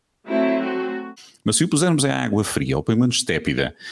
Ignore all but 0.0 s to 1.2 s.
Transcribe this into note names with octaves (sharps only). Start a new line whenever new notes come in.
F#3 A3 C4 E4
F#4